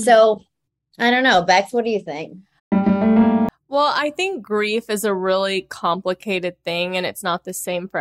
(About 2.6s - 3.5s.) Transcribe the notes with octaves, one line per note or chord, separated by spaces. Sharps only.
G3
G3
A3
A#3